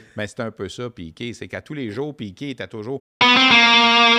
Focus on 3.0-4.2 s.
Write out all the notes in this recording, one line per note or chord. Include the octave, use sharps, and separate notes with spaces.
B3
C4
A#3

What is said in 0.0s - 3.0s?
Ben, c'est un peu ça, Piqué. C'est qu'à tous les jours, Piqué était toujours...